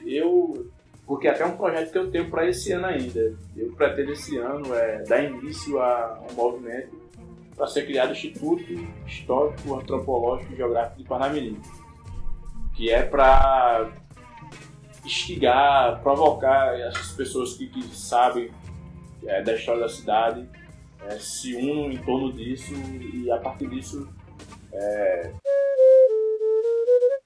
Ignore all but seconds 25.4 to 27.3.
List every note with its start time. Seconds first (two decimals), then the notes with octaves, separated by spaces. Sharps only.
25.46 C#5
25.77 C5
26.08 A4
26.39 A4
26.63 A#4
26.86 B4
27.01 B4
27.09 C#5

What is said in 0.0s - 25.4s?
Eu, porque até um projeto que eu tenho para esse ano ainda. Eu pretendo esse ano é, dar início a um movimento para ser criado o Instituto Histórico, Antropológico e Geográfico de Parnamirim, que é para instigar, provocar essas pessoas que, que sabem é, da história da cidade, é, se unam em torno disso e a partir disso é,